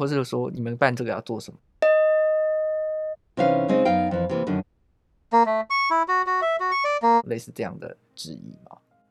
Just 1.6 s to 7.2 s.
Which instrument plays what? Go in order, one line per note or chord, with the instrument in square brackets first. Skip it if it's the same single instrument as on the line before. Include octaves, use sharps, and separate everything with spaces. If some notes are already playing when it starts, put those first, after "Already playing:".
[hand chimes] D#5
[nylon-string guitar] C3 E3 C#4 D#4 B4 F5
C#3 G#3 C4 D#4 D#5
F#2 B3 D#4 F5 G5
F2 E3
C3 E3 A#3
F#2 D3 D#3
[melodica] A#3
A3
C#6
E4
F#4
F#4
E5
F#4
C#6
D5
A#3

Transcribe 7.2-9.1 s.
类似这样的质疑吗？